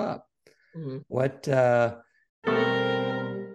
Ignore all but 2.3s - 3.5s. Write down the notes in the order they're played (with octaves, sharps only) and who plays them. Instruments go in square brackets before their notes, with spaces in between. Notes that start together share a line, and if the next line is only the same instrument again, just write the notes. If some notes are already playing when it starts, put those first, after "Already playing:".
[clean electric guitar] B2 G3 [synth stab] A3 B3 A4 [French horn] C4 [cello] A#4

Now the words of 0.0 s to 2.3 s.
up Mhm. what uh